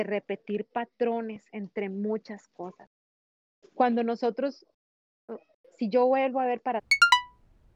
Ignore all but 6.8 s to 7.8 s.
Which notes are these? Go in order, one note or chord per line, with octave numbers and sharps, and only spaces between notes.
C#7
F6
B5